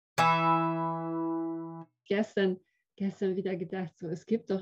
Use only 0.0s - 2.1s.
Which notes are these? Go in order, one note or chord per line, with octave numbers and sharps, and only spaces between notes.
E3 B4 E5